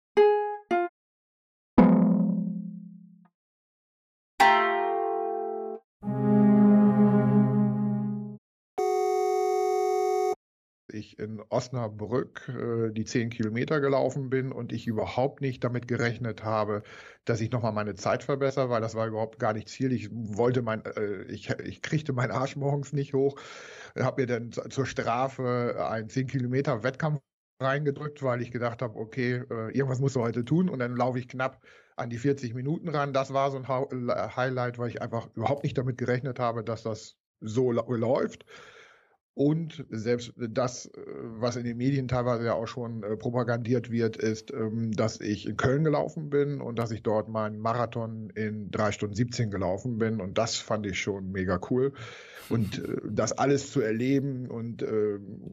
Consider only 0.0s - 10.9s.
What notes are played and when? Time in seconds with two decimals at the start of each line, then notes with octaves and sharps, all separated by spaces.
0.17 G#4
0.71 F4
1.78 F3 F#3 G#3 B3
4.40 A3 F4 G4 A#5
6.04 C3 G#3
8.78 F#4 G#4 F#5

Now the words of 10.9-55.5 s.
ich in Osnabrück äh, die zehn Kilometer gelaufen bin und ich überhaupt nicht damit gerechnet habe, dass ich nochmal meine Zeit verbessere, weil das war überhaupt gar nicht Ziel. Ich wollte mein, äh, ich, ich kriegte meinen Arsch morgens nicht hoch, habe mir dann zur Strafe einen zehn Kilometer Wettkampf reingedrückt, weil ich gedacht habe, okay, äh, irgendwas musst du heute tun und dann laufe ich knapp an die 40 Minuten ran. Das war so ein Highlight, weil ich einfach überhaupt nicht damit gerechnet habe, dass das so läuft. Und selbst das, äh, was in den Medien teilweise ja auch schon äh, propagandiert wird, ist, ähm, dass ich in Köln gelaufen bin und dass ich dort meinen Marathon in drei Stunden 17 gelaufen bin. Und das fand ich schon mega cool. Und äh, das alles zu erleben und